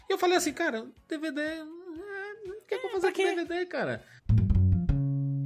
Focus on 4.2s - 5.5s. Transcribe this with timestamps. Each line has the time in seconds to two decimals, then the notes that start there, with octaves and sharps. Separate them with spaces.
4.29 A2
4.38 F#2
4.50 F2
4.55 F#2
4.72 F3
4.89 C#3